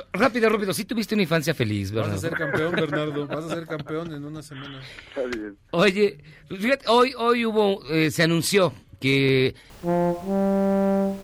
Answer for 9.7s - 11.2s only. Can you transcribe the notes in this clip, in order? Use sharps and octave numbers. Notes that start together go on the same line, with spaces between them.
F3
G3